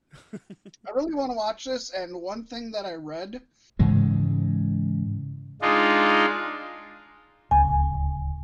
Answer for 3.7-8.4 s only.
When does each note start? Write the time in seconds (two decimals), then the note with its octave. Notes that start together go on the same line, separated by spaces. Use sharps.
3.79 G#2 C#3 E3 G#3
5.62 G#3 D4 D#4 F4
7.51 D1 C#2 G#5